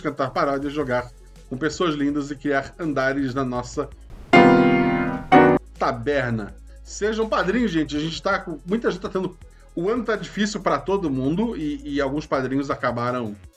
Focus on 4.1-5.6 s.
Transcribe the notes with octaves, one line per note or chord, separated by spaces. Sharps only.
C3 D#3 G3 B3 F4 F5
F#2 D#3 F#3 B3 D4 F#4 F#5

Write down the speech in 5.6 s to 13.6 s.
taberna. Sejam padrinhos, gente. A gente tá com. Muita gente tá tendo. O ano tá difícil para todo mundo e, e, alguns padrinhos acabaram